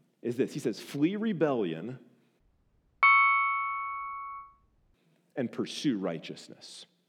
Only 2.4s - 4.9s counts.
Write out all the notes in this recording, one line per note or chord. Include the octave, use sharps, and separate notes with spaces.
C#6 E6 C#7